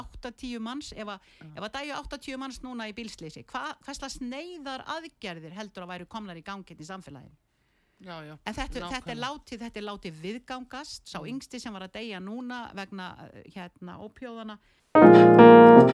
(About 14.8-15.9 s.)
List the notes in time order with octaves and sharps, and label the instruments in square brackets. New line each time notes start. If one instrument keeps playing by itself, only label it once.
[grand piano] D#4
A#2 F3 G#3 F4
A#3
C3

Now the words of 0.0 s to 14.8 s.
80 manns ef að, að dæju 80 manns núna í bílsleysi, Hva, hvað slags neyðar aðgerðir heldur að væru komlar í gangin í samfélaginu? Já, já, en þetta, þetta, er látið, þetta er látið viðgangast sá mm. yngsti sem var að deyja núna vegna eh, hérna ópjóðana